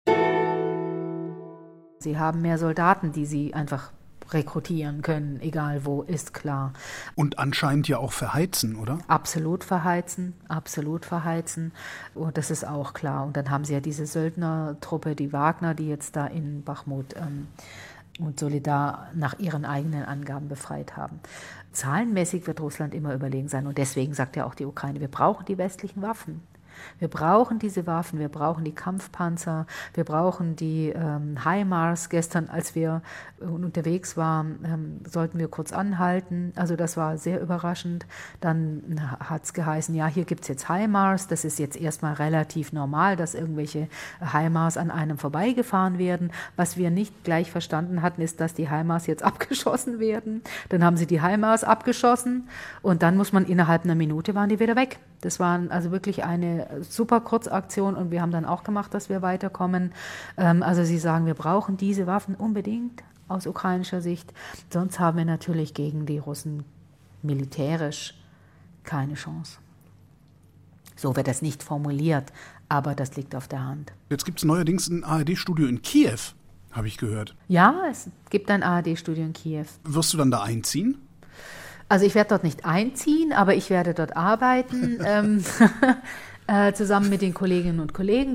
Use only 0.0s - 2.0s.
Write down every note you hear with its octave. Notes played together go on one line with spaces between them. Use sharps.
E3 F#4 A4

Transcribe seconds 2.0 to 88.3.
Sie haben mehr Soldaten, die sie einfach rekrutieren können, egal wo, ist klar. Und anscheinend ja auch verheizen, oder? Absolut verheizen, absolut verheizen. Und das ist auch klar. Und dann haben sie ja diese Söldnertruppe, die Wagner, die jetzt da in Bachmut ähm, und Solidar nach ihren eigenen Angaben befreit haben. Zahlenmäßig wird Russland immer überlegen sein. Und deswegen sagt ja auch die Ukraine, wir brauchen die westlichen Waffen. Wir brauchen diese Waffen, wir brauchen die Kampfpanzer, wir brauchen die ähm, HIMARS. Gestern, als wir äh, unterwegs waren, ähm, sollten wir kurz anhalten. Also das war sehr überraschend. Dann hat es geheißen, ja, hier gibt es jetzt HIMARS. Das ist jetzt erstmal relativ normal, dass irgendwelche HIMARS an einem vorbeigefahren werden. Was wir nicht gleich verstanden hatten, ist, dass die HIMARS jetzt abgeschossen werden. Dann haben sie die HIMARS abgeschossen und dann muss man innerhalb einer Minute waren die wieder weg. Das war also wirklich eine super Kurzaktion und wir haben dann auch gemacht, dass wir weiterkommen. Ähm, also Sie sagen, wir brauchen diese Waffen unbedingt aus ukrainischer Sicht. Sonst haben wir natürlich gegen die Russen militärisch keine Chance. So wird das nicht formuliert, aber das liegt auf der Hand. Jetzt gibt es neuerdings ein ARD-Studio in Kiew, habe ich gehört. Ja, es gibt ein ARD-Studio in Kiew. Wirst du dann da einziehen? Also ich werde dort nicht einziehen, aber ich werde dort arbeiten. äh, zusammen mit den Kolleginnen und Kollegen.